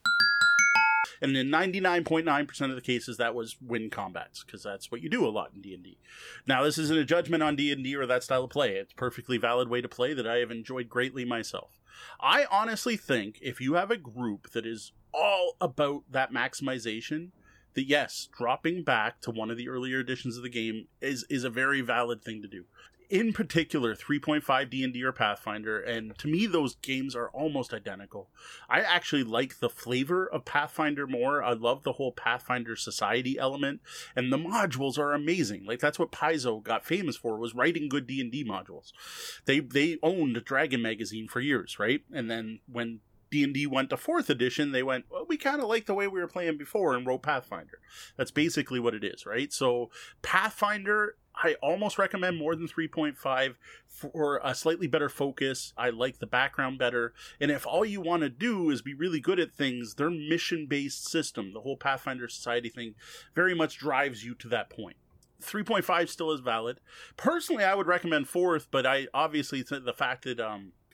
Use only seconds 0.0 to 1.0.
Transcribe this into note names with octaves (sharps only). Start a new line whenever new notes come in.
F6
G#6
F6
C#7
A5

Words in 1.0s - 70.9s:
And in 99.9% of the cases that was win combats because that's what you do a lot in D&D. Now this isn't a judgment on D&D or that style of play. It's perfectly valid way to play that I have enjoyed greatly myself. I honestly think if you have a group that is all about that maximization, that yes, dropping back to one of the earlier editions of the game is is a very valid thing to do in particular 3.5 d&d or pathfinder and to me those games are almost identical. I actually like the flavor of pathfinder more. I love the whole pathfinder society element and the modules are amazing. Like that's what paizo got famous for was writing good d&d modules. They they owned dragon magazine for years right? And then when D&D went to 4th edition, they went, well, we kind of like the way we were playing before and wrote Pathfinder. That's basically what it is, right? So Pathfinder I almost recommend more than 3.5 for a slightly better focus. I like the background better. And if all you want to do is be really good at things, their mission based system, the whole Pathfinder Society thing, very much drives you to that point. 3.5 still is valid. Personally, I would recommend fourth, but I obviously the fact that um,